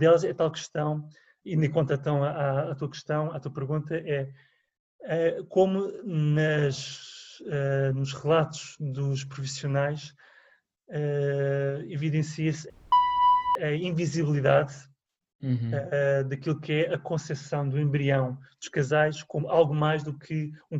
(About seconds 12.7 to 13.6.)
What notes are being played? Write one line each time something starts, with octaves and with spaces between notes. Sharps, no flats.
B5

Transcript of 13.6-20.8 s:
a invisibilidade uhum. uh, daquilo que é a concepção do embrião dos casais como algo mais do que um